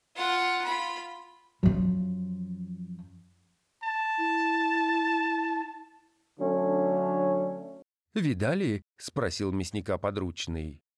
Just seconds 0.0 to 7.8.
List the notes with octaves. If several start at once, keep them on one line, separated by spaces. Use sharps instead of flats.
F4 F#5
F4 B5
F#2 F3
A5
E4
D3 F#3 A3 C#4 D4